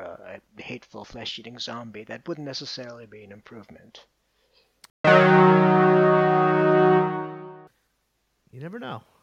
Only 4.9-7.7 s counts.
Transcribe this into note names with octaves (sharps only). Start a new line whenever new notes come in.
D#3 F#3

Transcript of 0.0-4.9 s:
a, a hateful, flesh-eating zombie, that wouldn't necessarily be an improvement.